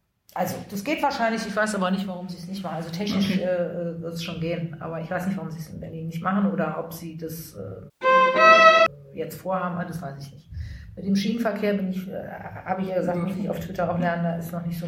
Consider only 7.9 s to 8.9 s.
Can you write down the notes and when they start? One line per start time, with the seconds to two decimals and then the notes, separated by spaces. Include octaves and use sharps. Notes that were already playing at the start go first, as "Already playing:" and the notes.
8.03 C5
8.37 E5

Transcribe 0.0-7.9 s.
Also, das geht wahrscheinlich, ich weiß aber nicht, warum sie es nicht machen. Also technisch Okay. äh, wird es schon gehen, aber ich weiß nicht, warum sie es in Berlin nicht machen oder ob sie das äh,